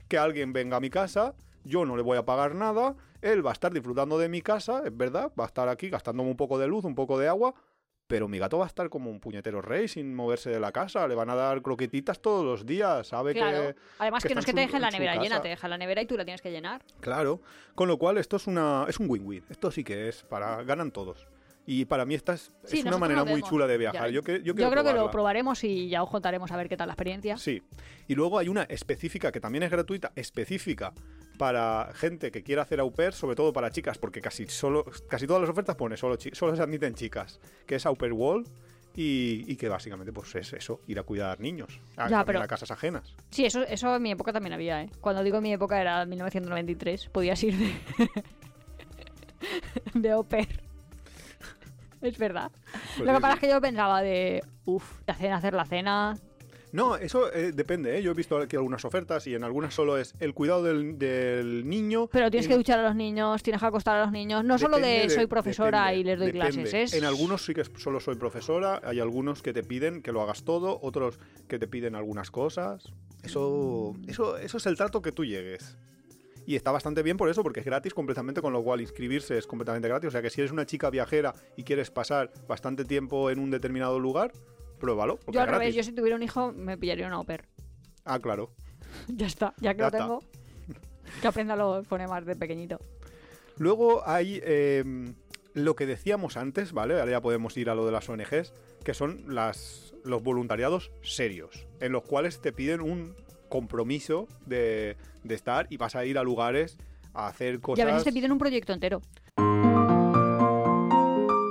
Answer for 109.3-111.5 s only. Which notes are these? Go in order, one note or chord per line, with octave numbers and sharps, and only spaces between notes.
G#2 C6
A#3
D6
F3
A#2 D6
A#3 C6
F3 C6
C4 A#5
G#3
D6